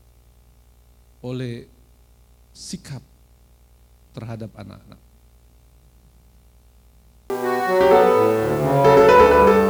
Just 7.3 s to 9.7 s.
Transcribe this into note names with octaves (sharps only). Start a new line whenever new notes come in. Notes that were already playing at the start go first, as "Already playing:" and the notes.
Already playing: B2 G4
F#4
F#3
G4
B3 A4
A2
D2
C#3
F#3 A4
A4
D2 B4
A4
G2 B4
A4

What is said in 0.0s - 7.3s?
oleh sikap terhadap anak-anak.